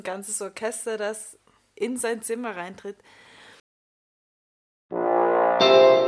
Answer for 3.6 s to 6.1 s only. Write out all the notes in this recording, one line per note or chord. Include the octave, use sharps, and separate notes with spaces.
A#1
G4 C5 E5